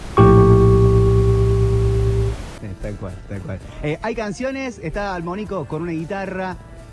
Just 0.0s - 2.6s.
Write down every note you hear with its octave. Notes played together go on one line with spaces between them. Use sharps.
A#1 A2 G4 C#6